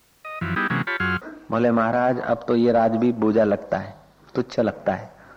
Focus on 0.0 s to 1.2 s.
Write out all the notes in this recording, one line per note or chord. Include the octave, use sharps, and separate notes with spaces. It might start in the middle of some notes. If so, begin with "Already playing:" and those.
D#5
F#2 E3 F3
G3 B3 D#4 E4 G4 G#4
C3 E3 F#3 G#3 A#3 C#4
F4 G4 C#5 A5 B5
F#2 F#3 F4 G#4 C6 F6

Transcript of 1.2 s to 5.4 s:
बोले महाराज अब तो ये राज भी बोझा लगता है तुच्छ लगता है।